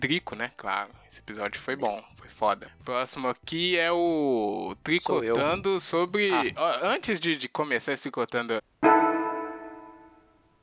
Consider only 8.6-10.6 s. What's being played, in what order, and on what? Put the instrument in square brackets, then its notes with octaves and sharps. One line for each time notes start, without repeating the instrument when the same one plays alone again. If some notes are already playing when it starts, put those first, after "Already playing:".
[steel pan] D#4 E4 A4 F#5